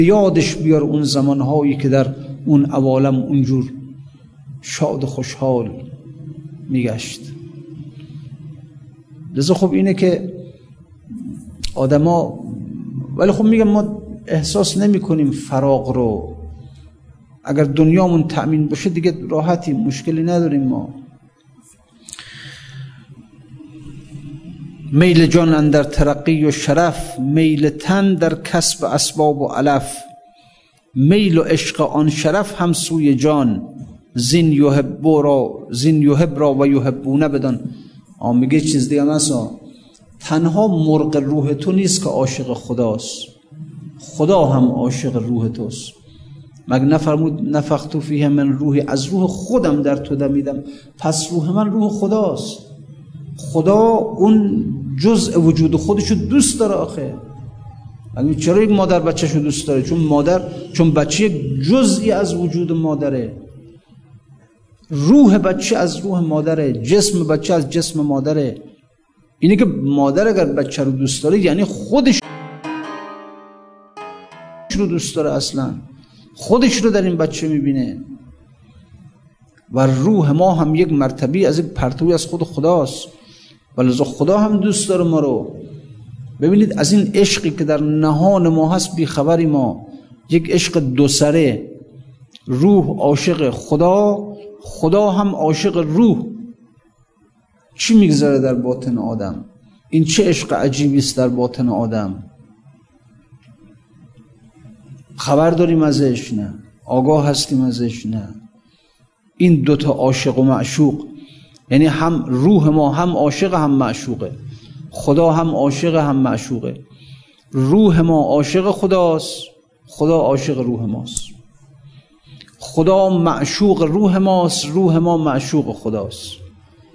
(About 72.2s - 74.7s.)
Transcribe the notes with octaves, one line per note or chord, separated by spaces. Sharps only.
D3 D#3 G#3 C4
G2 C#3 B3 D#4
G#3 D4 D#4 G4 D#5
F#2 G#4
E2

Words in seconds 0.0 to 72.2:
یادش بیاره اون زمانهایی که در اون عوالم اونجور شاد خوشحال میگشت. لذا خب اینه که آدما ولی خب میگم ما احساس نمی کنیم فراغ رو. اگر دنیامون تأمین باشه دیگه راحتی مشکلی نداریم ما. میل جان اندر ترقی و شرف میل تن در کسب اسباب و علف. میل و عشق آن شرف هم سوی جان. زین یحب را زین یحب را و یحبونه بدان میگه چیز دیگه مثلا تنها مرغ روح تو نیست که عاشق خداست. خدا هم عاشق روح توست. مگه نفرمود نفختو فیه من روحی از روح خودم در تو دمیدم. پس روح من روح خداست. خدا اون جزء وجود خودشو دوست داره آخه. چرا یک مادر بچهشو دوست داره؟ چون مادر چون بچه جزئی از وجود مادره. روح بچه از روح مادره. جسم بچه از جسم مادره. اینه که مادر اگر بچه رو دوست داره یعنی خودش